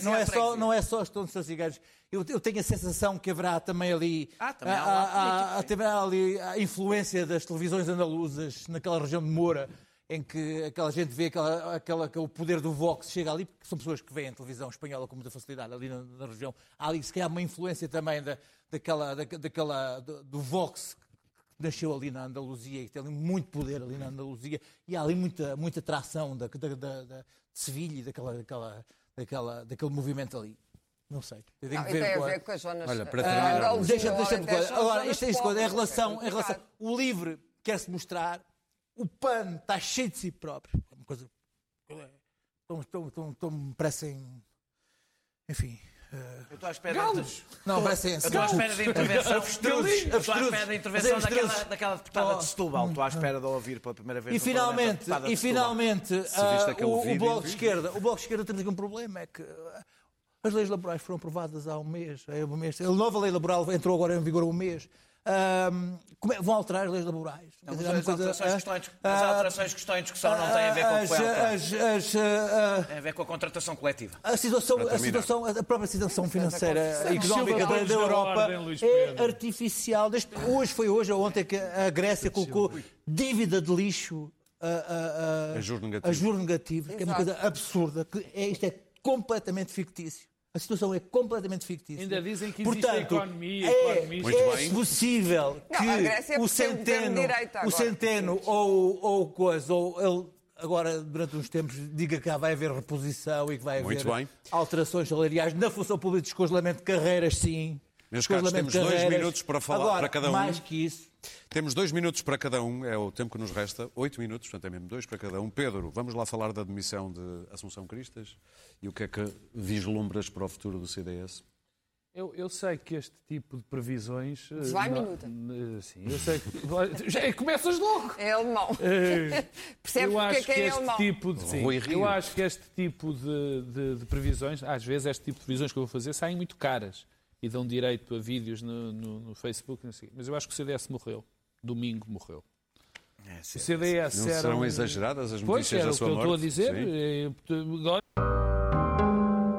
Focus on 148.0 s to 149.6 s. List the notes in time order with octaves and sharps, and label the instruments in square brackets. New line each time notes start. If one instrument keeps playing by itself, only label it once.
[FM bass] A#1 [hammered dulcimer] G2 D#5 D6
[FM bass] D#2 [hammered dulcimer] C4 G5
[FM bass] G#3